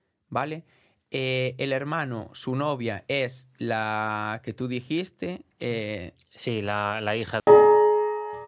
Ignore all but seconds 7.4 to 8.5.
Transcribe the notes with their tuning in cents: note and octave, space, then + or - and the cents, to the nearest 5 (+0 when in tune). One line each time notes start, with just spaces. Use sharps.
G#4 +25 D5 +0 A#5 +0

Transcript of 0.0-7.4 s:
¿vale? Eh, el hermano, su novia es la que tú dijiste, eh, Sí, la, la hija